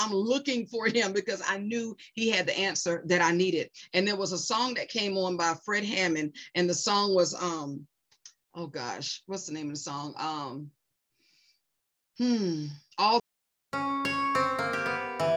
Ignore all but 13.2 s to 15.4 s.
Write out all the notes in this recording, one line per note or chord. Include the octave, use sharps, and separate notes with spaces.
C#4
C#5
C4
A#3
G4
B3
E3